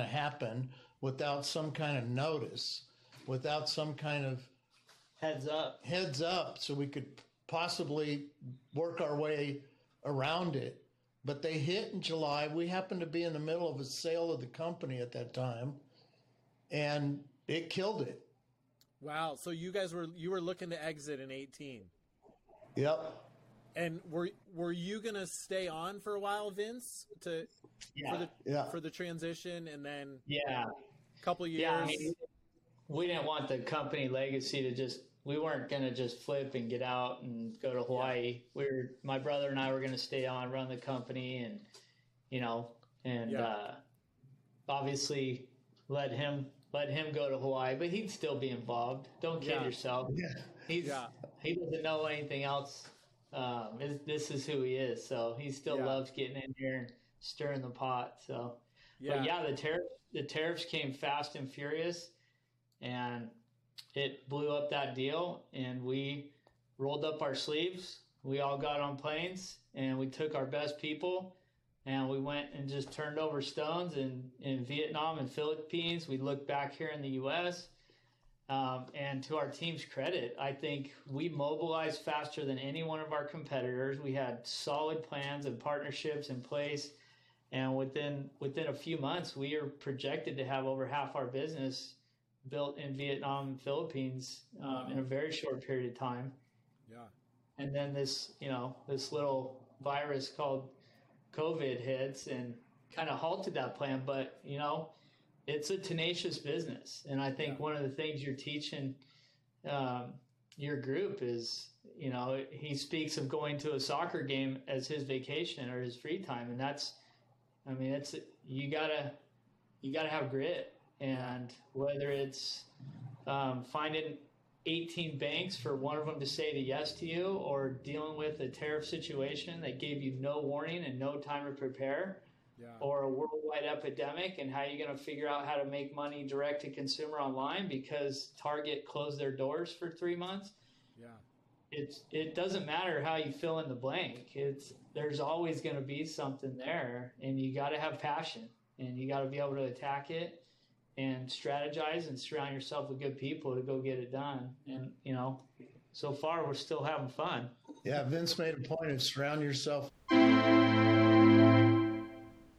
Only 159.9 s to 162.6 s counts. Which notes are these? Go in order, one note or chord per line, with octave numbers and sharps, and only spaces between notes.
A2 C4 E4 G5 C6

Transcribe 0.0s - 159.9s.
to happen without some kind of notice, without some kind of Heads up. heads up so we could possibly work our way around it. But they hit in July. We happened to be in the middle of a sale of the company at that time, and it killed it. Wow. So you guys were you were looking to exit in 18. Yep. And were were you going to stay on for a while, Vince, to Yeah. for the Yeah. for the transition and then yeah. a couple years? Yeah. I mean, we didn't want the company legacy to just, we weren't going to just flip and get out and go to Hawaii. We were, my brother and I were going to stay on, run the company and, you know, and, Yeah. uh, obviously let him, let him go to Hawaii, but he'd still be involved. Don't kid Yeah. yourself. He's, Yeah. he doesn't know anything else. Um, this, this is who he is. So he still Yeah. loves getting in here and stirring the pot. So, yeah. but yeah, the tariff the tariffs came fast and furious, and it blew up that deal. And we rolled up our sleeves. We all got on planes, and we took our best people, and we went and just turned over stones in in Vietnam and Philippines. We looked back here in the U.S. Um, and to our team's credit, I think we mobilized faster than any one of our competitors. We had solid plans and partnerships in place, and within within a few months, we are projected to have over half our business built in Vietnam and Philippines um, in a very short period of time. yeah. And then this, you know, this little virus called COVID hits and kind of halted that plan. But you know, it's a tenacious business, and I think one of the things you're teaching um, your group is, you know, he speaks of going to a soccer game as his vacation or his free time, and that's, I mean, it's you gotta, you gotta have grit, and whether it's um, finding 18 banks for one of them to say the yes to you, or dealing with a tariff situation that gave you no warning and no time to prepare Yeah. or a worldwide epidemic and how you're going to figure out how to make money direct to consumer online because Target closed their doors for three months. Yeah. It's it doesn't matter how you fill in the blank. It's there's always going to be something there, and you got to have passion, and you got to be able to attack it and strategize and surround yourself with good people to go get it done. And you know, so far we're still having fun. Yeah, Vince made a point of surround yourself